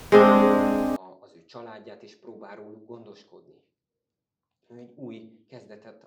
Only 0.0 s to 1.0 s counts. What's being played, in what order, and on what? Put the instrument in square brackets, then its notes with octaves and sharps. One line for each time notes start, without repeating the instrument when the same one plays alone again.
[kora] G#3 C4 D4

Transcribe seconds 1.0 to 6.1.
az ő családját, és próbál róluk gondoskodni. Ő egy új kezdetet